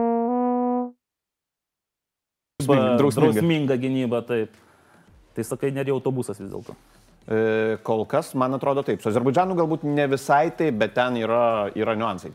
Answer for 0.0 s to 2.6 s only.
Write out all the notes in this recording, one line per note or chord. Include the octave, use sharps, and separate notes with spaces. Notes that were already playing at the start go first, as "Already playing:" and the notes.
Already playing: A#3
B3